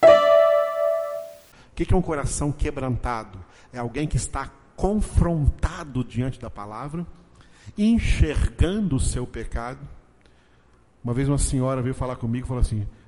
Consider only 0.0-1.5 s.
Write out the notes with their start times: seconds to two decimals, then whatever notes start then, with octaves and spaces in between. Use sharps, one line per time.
0.03 D5 E5